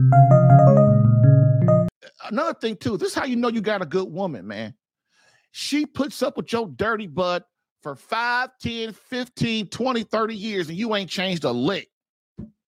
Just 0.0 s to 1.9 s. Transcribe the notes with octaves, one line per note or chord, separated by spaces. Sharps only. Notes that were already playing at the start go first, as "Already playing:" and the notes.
Already playing: C3
C#3 F5
F3 D#5
C#3 F5
D#5
G#3 C#5
D#5
A#2
A#2
C#3
C#3
F3
D#5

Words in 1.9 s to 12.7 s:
another thing too, this is how you know you got a good woman, man. She puts up with your dirty butt for 5, 10, 15, 20, 30 years and you ain't changed a lick.